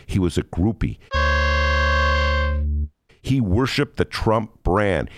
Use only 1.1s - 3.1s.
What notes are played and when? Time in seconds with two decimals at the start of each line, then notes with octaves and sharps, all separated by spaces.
1.14 D2 C5 C#5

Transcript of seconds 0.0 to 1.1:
He was a groupie.